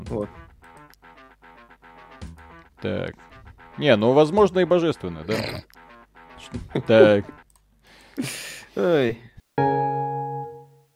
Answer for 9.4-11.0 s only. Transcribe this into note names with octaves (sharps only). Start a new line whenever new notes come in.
C#3 A#4 G#5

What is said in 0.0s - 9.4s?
Вот. Так. Не, ну, возможно, и божественная, да. Так. Ой.